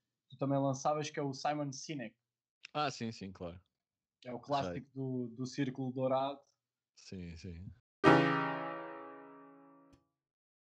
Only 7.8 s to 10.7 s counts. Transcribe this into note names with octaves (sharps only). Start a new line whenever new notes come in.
C#3 E3 D#4 G4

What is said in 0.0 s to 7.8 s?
que tu também lançavas, que é o Simon Sinek. Ah, sim, sim, claro. É o clássico do, do Círculo Dourado. Sim, sim.